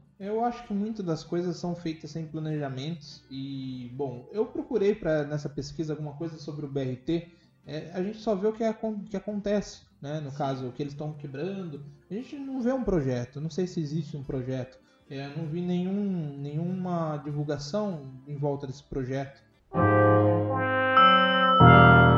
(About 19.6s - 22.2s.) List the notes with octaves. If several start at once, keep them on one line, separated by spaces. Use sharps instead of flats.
G#2 F3 G4
C4
F#3 E6
E1 G3 F5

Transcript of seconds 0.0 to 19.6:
Eu acho que muitas das coisas são feitas sem planejamentos e, bom, eu procurei para nessa pesquisa alguma coisa sobre o BRT. É, a gente só vê o que, é, que acontece, né? No caso, o que eles estão quebrando. A gente não vê um projeto. Não sei se existe um projeto. É, não vi nenhum, nenhuma divulgação em volta desse projeto.